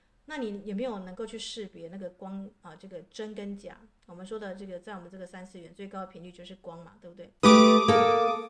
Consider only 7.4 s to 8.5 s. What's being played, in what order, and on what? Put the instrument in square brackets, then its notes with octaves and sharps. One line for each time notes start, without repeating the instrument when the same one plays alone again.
[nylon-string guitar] A3 G4 B4 [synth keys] D6 D#6
[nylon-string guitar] A#3 A4